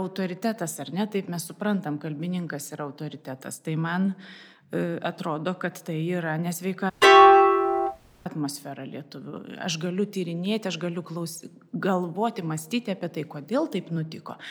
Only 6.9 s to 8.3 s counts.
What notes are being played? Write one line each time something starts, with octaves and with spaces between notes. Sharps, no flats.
F4 G4 E5 C#6